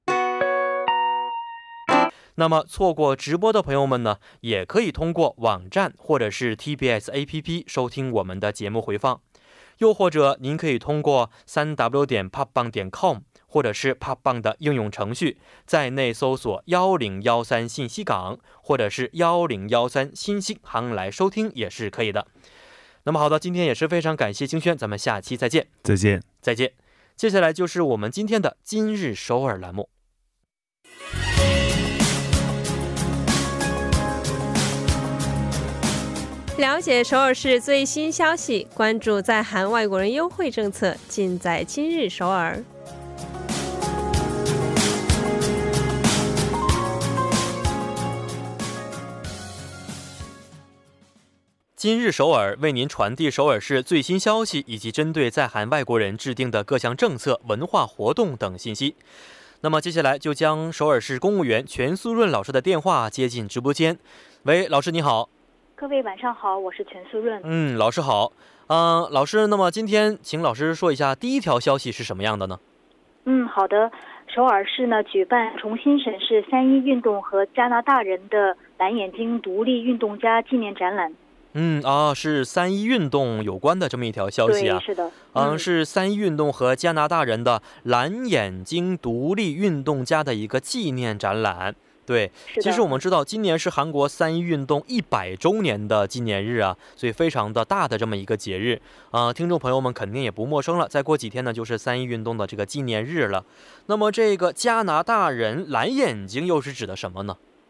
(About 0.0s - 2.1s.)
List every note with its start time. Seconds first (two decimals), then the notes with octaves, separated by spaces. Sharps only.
0.08 B3 F#4
0.41 C#5
0.88 A#5
1.89 F3 C4 D4 E4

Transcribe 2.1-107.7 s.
那么错过直播的朋友们呢，也可以通过网站或者是 tbs app 收听我们的节目回放。又或者您可以通过三 w 点 popbang 点 com。或者是 p o p b a n 的应用程序，在内搜索幺零幺三信息港，或者是幺零幺三新星行来收听也是可以的。那么好的，今天也是非常感谢金轩，咱们下期再见，再见，再见。接下来就是我们今天的今日首尔栏目，了解首尔市最新消息，关注在韩外国人优惠政策，尽在今日首尔。今日首尔为您传递首尔市最新消息，以及针对在韩外国人制定的各项政策、文化活动等信息。那么接下来就将首尔市公务员全素润老师的电话接进直播间。喂，老师你好。各位晚上好，我是全素润。嗯，老师好。嗯，老师，那么今天请老师说一下第一条消息是什么样的呢？嗯，好的。首尔市呢举办重新审视三一运动和加拿大人的蓝眼睛独立运动家纪念展览。嗯啊，是三一运动有关的这么一条消息啊，是的，嗯，是三一运动和加拿大人的蓝眼睛独立运动家的一个纪念展览。对，其实我们知道今年是韩国三一运动一百周年的纪念日啊，所以非常的大的这么一个节日啊，听众朋友们肯定也不陌生了。再过几天呢，就是三一运动的这个纪念日了。那么这个加拿大人蓝眼睛又是指的什么呢？